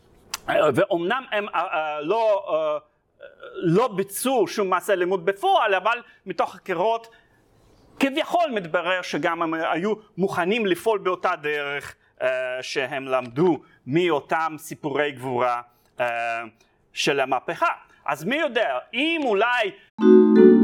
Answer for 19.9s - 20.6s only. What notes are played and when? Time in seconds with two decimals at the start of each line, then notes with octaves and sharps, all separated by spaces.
19.98 A3 C4 D#4 F#4
20.36 G3 A#3 D4 F#4 A4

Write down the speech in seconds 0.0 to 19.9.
ואומנם הם אה, לא, אה, לא ביצעו שום מעשה לימוד בפועל, אבל מתוך חקירות כביכול מתברר שגם הם היו מוכנים לפעול באותה דרך שהם למדו מאותם סיפורי גבורה של המהפכה. אז מי יודע, אם אולי